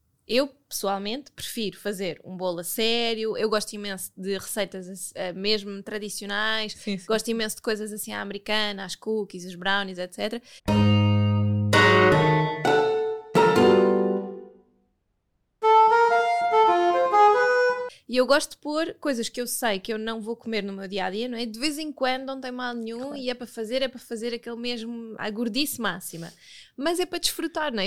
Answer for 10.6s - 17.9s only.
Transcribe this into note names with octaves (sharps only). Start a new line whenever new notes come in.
G#2 D#4
F#3 G#3 D#4
D#3 A3
A4 F#5
F3 A4 A#5
G3 B3 F4 F#4 A4
A4
A#4
F5
A4
F4
C5
G#4
B4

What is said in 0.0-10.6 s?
eu pessoalmente prefiro fazer um bolo a sério. Eu gosto imenso de receitas uh, mesmo tradicionais, sim, sim. gosto imenso de coisas assim à americana, as cookies, os brownies, etc.